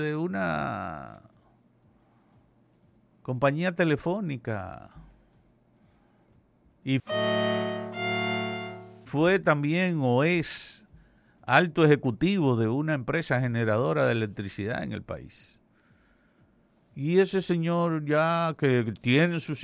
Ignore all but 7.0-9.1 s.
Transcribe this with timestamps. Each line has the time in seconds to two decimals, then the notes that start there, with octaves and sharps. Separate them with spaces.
7.09 A2 F#3 A3 D#5
7.95 A2 F#3 A3 F5